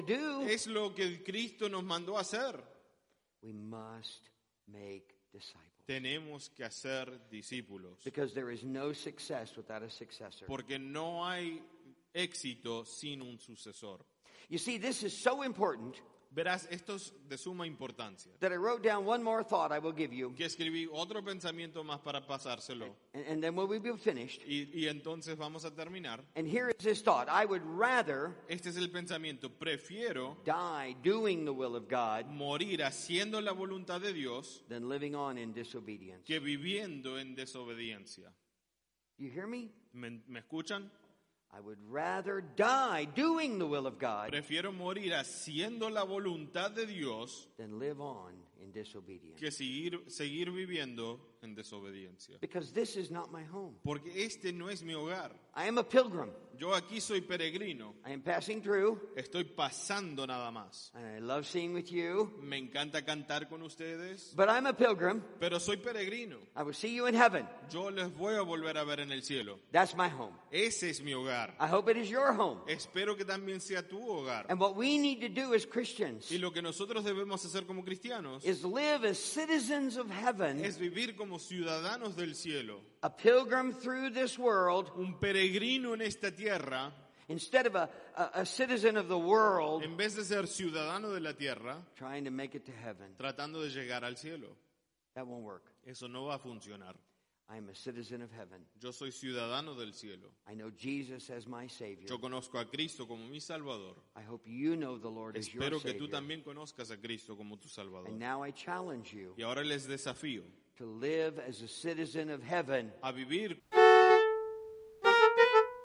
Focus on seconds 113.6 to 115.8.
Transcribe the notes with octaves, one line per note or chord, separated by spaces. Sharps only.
F#4 A4
G4 A#4
A4
A#4 B4
A4